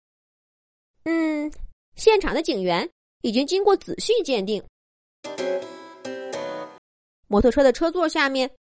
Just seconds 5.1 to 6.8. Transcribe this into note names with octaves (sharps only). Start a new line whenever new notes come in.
D#3 G3 D4
F#3 C4 C#4 G#4 E5
E4
G3 C4
A#2 D#3 F#3 A3 B3